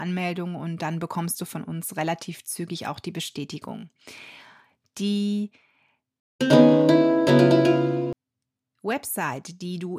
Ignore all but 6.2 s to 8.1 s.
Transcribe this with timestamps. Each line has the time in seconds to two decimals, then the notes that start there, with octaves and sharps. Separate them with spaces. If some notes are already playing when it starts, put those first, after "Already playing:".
6.41 C4
6.50 D#3 G#3 B3 C#4
6.89 E4
7.27 C#3 F#3 B3 E4
7.39 F4
7.51 E4
7.65 F4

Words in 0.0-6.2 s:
Anmeldung und dann bekommst du von uns relativ zügig auch die Bestätigung. Die